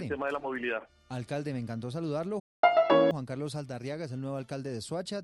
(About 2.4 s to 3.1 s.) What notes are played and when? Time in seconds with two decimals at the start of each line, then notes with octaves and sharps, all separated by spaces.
2.63 F5
2.77 E5
2.90 E3 A#3 C#4 C#5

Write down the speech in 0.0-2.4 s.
el tema de la movilidad. Alcalde, me encantó saludarlo.